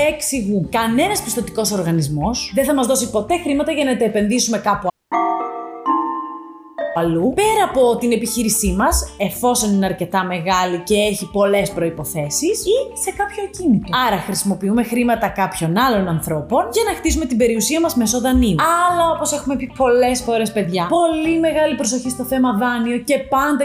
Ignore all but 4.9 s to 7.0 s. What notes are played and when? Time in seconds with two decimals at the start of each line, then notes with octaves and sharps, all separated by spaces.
5.12 E4 F4 G4 F5 F#5 D6
5.40 A#4
5.86 D#4 E4 C6
6.78 D5 E5